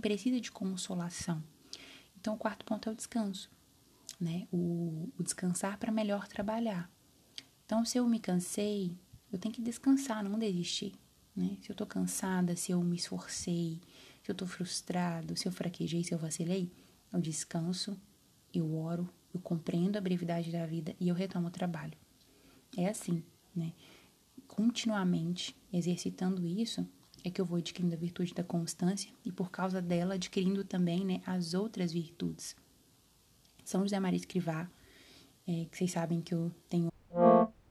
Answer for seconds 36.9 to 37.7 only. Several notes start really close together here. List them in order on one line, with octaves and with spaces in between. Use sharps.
F3 A#3 A3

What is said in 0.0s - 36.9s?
precisa de consolação. Então, o quarto ponto é o descanso, né? o, o descansar para melhor trabalhar. Então, se eu me cansei, eu tenho que descansar, não desistir. Né? Se eu estou cansada, se eu me esforcei, se eu estou frustrado, se eu fraquejei, se eu vacilei, eu descanso, eu oro, eu compreendo a brevidade da vida e eu retomo o trabalho. É assim, né? Continuamente exercitando isso, é que eu vou adquirindo a virtude da constância e por causa dela adquirindo também, né, as outras virtudes. São José Maria Escrivá, é, que vocês sabem que eu tenho